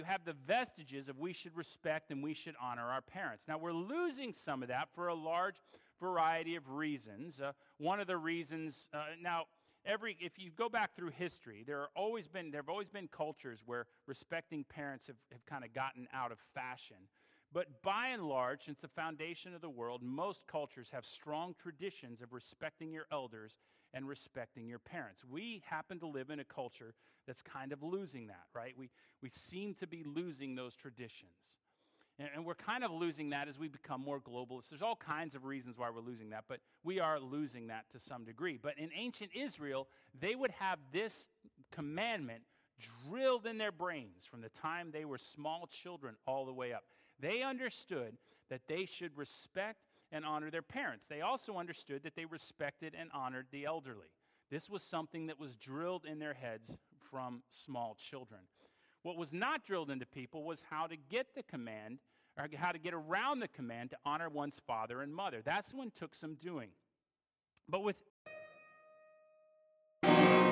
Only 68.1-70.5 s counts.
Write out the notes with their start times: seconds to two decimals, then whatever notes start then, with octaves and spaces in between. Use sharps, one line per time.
68.26 D#5
70.04 B2 E3 F#3 A#3 D#4 F#4 C5 G5